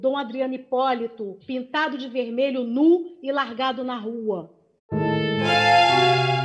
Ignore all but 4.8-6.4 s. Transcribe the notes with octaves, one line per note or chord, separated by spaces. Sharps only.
A2 D#3 G#3 A4
F4 C5 F5 G#5
C3 F#4